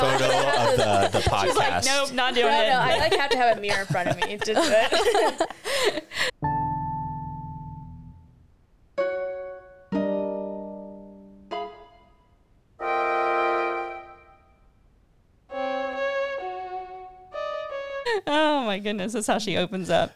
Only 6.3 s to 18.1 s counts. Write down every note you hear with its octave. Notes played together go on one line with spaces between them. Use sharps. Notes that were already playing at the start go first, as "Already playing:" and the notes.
F1 E2 B2 D3 A5
F#4 C#5
G3 D4 A#4 D#5
G#4 F5 B5
F2 F4 A#4 D#5 E5 G5
C4 C#5
C#5
F#4
D5 D#5
C#5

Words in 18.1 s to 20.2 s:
oh my goodness, that's how she opens up.